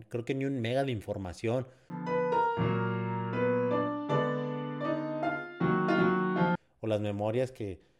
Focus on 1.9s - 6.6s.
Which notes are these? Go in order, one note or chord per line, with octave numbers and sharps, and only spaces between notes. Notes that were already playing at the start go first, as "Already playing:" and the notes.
Already playing: D3 F3 B3
B4 B5
A#4 A#5
A#2 F#3 A#3
B3 B4
D4 D5
D3 G#3 B3 D4 D5
D5
D#4 D#5
F4 F5
D#3 F#3 A#3 F#4
F4
F#3 F#4
F3 F4